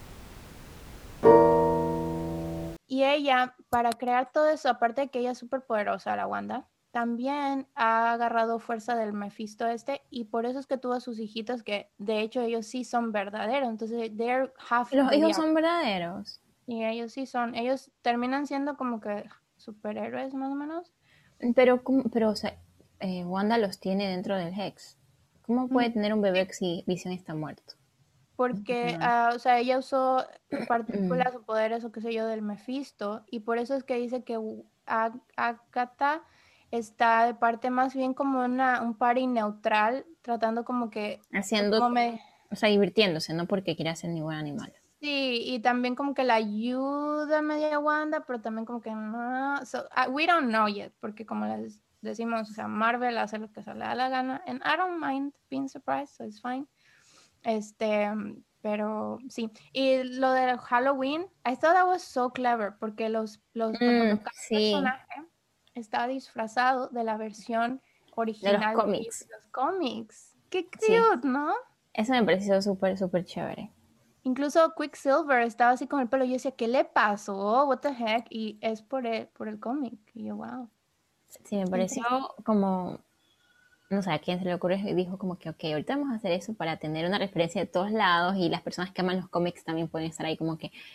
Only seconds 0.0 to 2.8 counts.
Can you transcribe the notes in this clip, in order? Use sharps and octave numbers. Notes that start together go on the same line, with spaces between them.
E2 A#4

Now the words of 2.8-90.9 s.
Y ella, para crear todo eso, aparte de que ella es súper poderosa, la Wanda, también ha agarrado fuerza del Mephisto este y por eso es que tuvo a sus hijitos que de hecho ellos sí son verdaderos. Entonces, they're half Los hijos son verdaderos. Y ellos sí son, ellos terminan siendo como que superhéroes más o menos. Pero, pero o sea, eh, Wanda los tiene dentro del Hex. ¿Cómo puede mm. tener un bebé si Vision está muerto? porque, uh, o sea, ella usó partículas o poderes o qué sé yo del Mephisto, y por eso es que dice que Agatha está de parte más bien como una, un party neutral, tratando como que... Haciendo, o sea, divirtiéndose, no porque quiera ser ni buen animal. Sí, y también como que la ayuda media Wanda, pero también como que no... So, uh, we don't know yet, porque como les decimos, o sea, Marvel hace lo que se le da la gana, and I don't mind being surprised, so it's fine. Este, pero sí. Y lo de Halloween, I thought that was so clever porque los, los, mm, personaje está disfrazado de la versión original de los cómics. los cómics. Qué cute, ¿no? Eso me pareció súper, súper chévere. Incluso Quicksilver estaba así con el pelo. Yo decía, ¿qué le pasó? What the heck? Y es por el, por el cómic. Y yo, wow. Sí, me pareció como no sé, a quién se le ocurrió y dijo como que, ok, ahorita vamos a hacer eso para tener una referencia de todos lados y las personas que aman los cómics también pueden estar ahí como que,